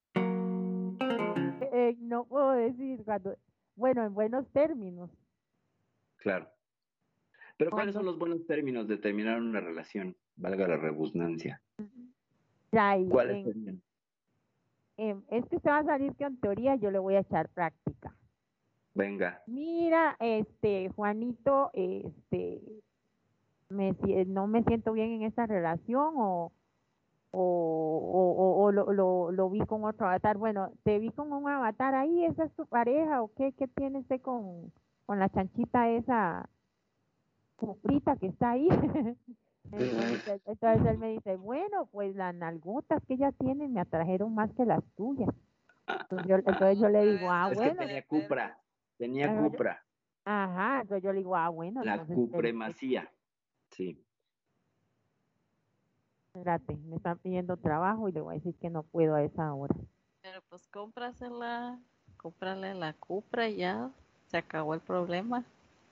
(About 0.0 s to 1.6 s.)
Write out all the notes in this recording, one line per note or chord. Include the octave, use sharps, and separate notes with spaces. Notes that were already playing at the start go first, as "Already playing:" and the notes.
F#3 A#3
C4
A#3
F3 G#3
C#3 F3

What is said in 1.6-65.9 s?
Eh, eh, no puedo decir cuando, bueno, en buenos términos. Claro. Pero ¿cuáles son los buenos términos de terminar una relación? Valga la redundancia. ¿Cuáles serían? es que se va a salir que en teoría yo le voy a echar práctica. Venga. Mira, este, Juanito, este, me, no me siento bien en esta relación o o, o, lo, lo, lo, vi con otro avatar. Bueno, te vi con un avatar ahí, ¿esa es tu pareja o qué, qué tienes con, con la chanchita esa frita que está ahí? entonces, él me dice, bueno, pues las nalgotas que ella tiene me atrajeron más que las tuyas. Entonces yo, entonces yo le digo, ah, bueno. tenía cupra, tenía cupra. Ajá, entonces yo le digo, ah, bueno. La cupremacía, sí. Espérate, me están pidiendo trabajo y le voy a decir que no puedo a esa hora. Pero pues cómprasela, cómprale la Cupra y ya se acabó el problema.